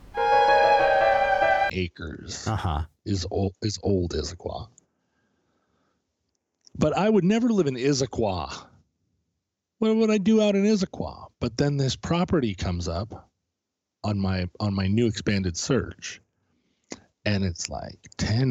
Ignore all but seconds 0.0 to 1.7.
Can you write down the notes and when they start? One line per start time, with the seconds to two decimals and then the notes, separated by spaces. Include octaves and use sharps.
0.17 A#4 C5 G#5
0.32 B4 C#5
0.48 C#5 D#5
0.63 D5 E5
0.79 C#5 D#5 G5
1.01 D5 E5
1.42 D5 E5